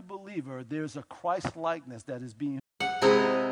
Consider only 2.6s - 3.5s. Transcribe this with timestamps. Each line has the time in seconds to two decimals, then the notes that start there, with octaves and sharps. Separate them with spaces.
2.80 F#5
3.02 C3 G#3 E4 D#5 A#5